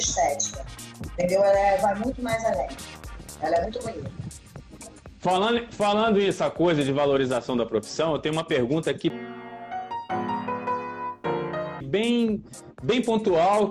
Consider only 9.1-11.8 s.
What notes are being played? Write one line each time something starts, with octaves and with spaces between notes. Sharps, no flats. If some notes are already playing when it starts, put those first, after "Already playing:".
Already playing: B1 B2 A#3
F#5
A#5
A#1 G#2 F3 G#3 B3 F#5
A#5
B4
B4
F1 D#2 D3 F3 A#3 A#4
D#5